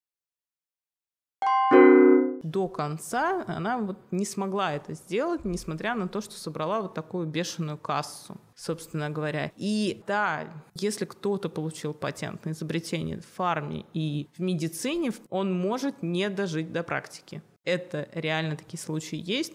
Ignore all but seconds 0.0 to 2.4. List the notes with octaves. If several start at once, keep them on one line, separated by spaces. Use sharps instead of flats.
G5 C6
C4 D4 F#4 A#4 C5